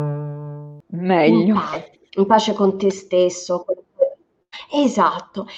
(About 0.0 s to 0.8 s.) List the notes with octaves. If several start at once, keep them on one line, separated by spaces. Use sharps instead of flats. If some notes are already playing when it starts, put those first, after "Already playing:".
Already playing: D3